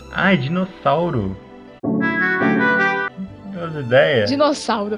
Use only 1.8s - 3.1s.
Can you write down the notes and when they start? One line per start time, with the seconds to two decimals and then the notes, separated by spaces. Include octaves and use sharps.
1.83 D3 F#3 A3 C#4 F#4
2.02 E4
2.21 F#4
2.40 D3 F#3 A3 C#4 F#4 G4
2.60 B4
2.79 G4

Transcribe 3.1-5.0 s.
Não ideia. Dinossauro.